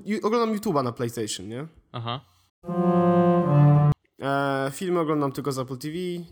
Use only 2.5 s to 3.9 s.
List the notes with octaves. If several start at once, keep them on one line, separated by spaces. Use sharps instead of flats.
F3 F#3
D3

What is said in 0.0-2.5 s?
oglądam YouTube'a na PlayStation, nie? Aha.